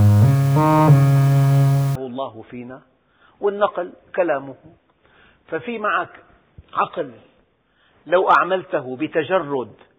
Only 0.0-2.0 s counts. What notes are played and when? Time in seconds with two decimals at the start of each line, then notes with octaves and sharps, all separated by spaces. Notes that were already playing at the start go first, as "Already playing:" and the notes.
Already playing: G#2
0.23 C#3
0.56 D#3
0.87 C#3